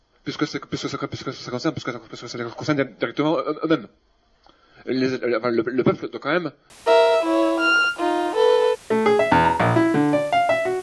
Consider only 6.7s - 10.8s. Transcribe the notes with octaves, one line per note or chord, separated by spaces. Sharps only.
A#4 E5
E4 C#5
F6
D#4 F4
A4 B4
A3
G#4
E5
E2
A#5
A#1
E4
D3
D5
F5
E5
F#4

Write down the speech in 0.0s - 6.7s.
Puisque ça ça- concerne directement eux- eux-mêmes. Le, enfin, le, le peuple doit quand même